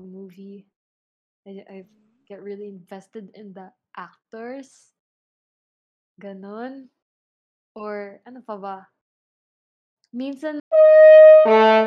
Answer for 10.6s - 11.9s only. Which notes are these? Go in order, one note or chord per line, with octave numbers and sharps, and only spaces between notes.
D#5
A3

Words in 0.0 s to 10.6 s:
movie. I, I get really invested in the actors. Ganon. Or, ano pa ba? Minsan